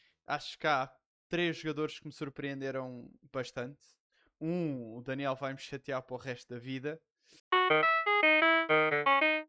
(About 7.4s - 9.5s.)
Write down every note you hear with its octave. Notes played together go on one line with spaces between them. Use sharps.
F#4
D#3
E5
G#4
D#4
E4
D#3
D3
C#4
D#4